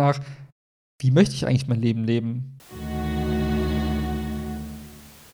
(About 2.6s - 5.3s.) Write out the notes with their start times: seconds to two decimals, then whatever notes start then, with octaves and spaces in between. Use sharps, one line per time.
2.73 D2 A2 D#3 F#4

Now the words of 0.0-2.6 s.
nach wie möchte ich eigentlich mein Leben leben?